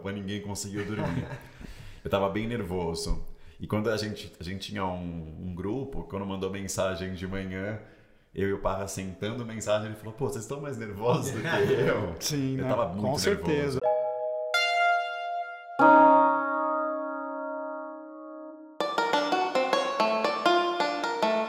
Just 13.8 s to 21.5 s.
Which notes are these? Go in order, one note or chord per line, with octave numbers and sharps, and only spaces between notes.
B4 D#5 G#5
F5
C#4 D#4
D5
A#4
D4
F#4
C4
C#5
A3
D5
F4
D4
A#4
A3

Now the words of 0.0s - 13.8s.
Mas ninguém conseguiu dormir. eu tava bem nervoso. E quando a gente, a gente tinha um, um grupo, quando mandou mensagem de manhã, eu e o Parra sentando mensagem, ele falou, pô, vocês estão mais nervosos do que eu? Sim, eu né? tava muito com nervoso, certeza.